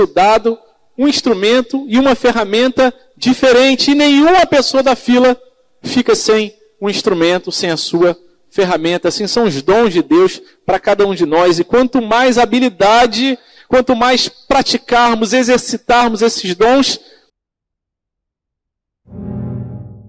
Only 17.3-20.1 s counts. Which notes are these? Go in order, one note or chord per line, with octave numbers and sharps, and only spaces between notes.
B1 F2 G#2 B2 G3 G#3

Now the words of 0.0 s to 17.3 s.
dado um instrumento e uma ferramenta diferente, e nenhuma pessoa da fila fica sem um instrumento, sem a sua ferramenta. Assim são os dons de Deus para cada um de nós, e quanto mais habilidade Quanto mais praticarmos, exercitarmos esses dons,